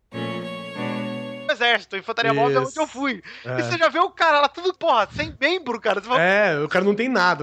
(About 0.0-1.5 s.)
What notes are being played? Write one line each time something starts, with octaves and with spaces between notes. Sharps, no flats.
A#2 F3 A3 C#4 C#5
C#5
B2 G#3 B3 D4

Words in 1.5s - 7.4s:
exército, infantaria móvel é onde eu fui. É. E você já vê o cara lá, tudo, porra, sem membro, cara. Você fala, É, o cara não tem nada.